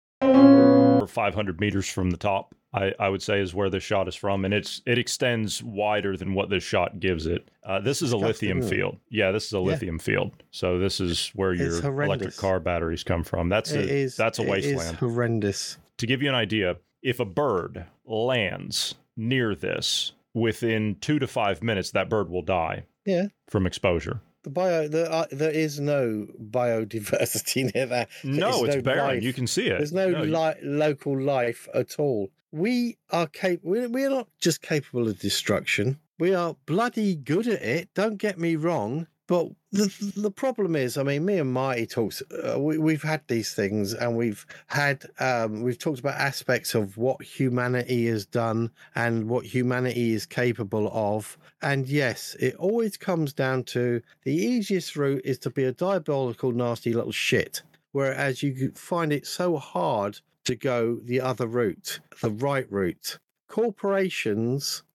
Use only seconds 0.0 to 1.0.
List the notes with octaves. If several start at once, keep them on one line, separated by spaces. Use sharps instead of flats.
C4
A#2 C#4
F#3 B3
A#2